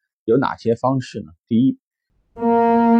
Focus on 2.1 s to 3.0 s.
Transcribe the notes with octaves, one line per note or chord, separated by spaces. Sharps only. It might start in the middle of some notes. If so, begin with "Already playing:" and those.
A#3